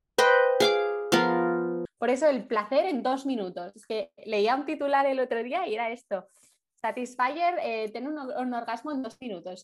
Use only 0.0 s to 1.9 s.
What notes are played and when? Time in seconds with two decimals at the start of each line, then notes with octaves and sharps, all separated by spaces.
0.18 B4 C5 D#5 G5
0.60 G#4 F5 D6
1.12 F3 B3 F4 A#4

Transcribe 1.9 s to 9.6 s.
Por eso el placer en dos minutos. Es que leía un titular el otro día y era esto. Satisfyer eh, tiene un, un, orgasmo en dos minutos.